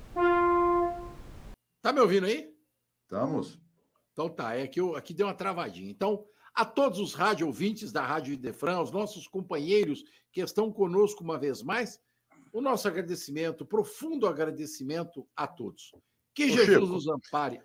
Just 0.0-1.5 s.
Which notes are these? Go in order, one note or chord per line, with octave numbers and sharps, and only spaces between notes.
F4